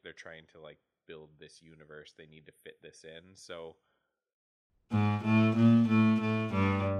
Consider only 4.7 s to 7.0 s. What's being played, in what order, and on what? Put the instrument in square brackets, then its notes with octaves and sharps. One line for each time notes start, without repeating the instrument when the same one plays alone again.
[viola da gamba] G#2 G#3
A2 A3
A#2 A#3
A2 A3
A2 A3
G2 G3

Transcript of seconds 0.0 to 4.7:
They're trying to like build this universe. They need to fit this in. So